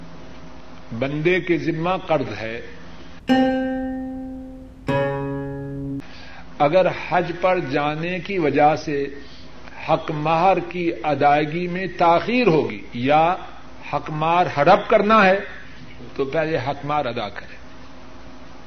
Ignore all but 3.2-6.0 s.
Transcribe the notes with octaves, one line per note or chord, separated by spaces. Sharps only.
C4
C#3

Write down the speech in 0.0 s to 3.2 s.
بندے کے ذمہ قرض ہے۔